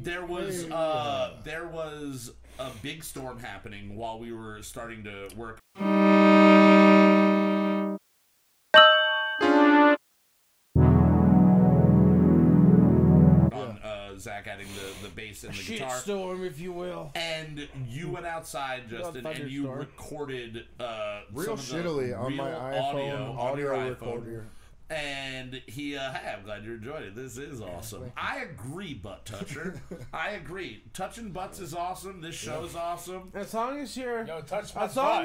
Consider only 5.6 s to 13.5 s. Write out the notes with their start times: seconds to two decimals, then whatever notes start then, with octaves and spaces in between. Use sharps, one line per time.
5.81 G3 D#4
8.74 D#5 A5 C#6 D#6 E6 G6 F#7
9.41 C#4 D4 F4 G#4
10.75 E2 B2 D3 E3 F#3 G#3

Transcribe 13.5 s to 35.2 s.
on uh, Zach adding the, the bass and the guitar. storm, if you will. And you went outside, Justin, and you thunderstorm. recorded uh, Real some of the shittily on real my audio, iPhone on audio your iPhone. recorder. And he, uh, hey, I'm glad you enjoyed it. This is awesome. I agree, butt toucher. I agree. Touching butts is awesome. This show's awesome. As long as you're, Yo, touch my as long butt.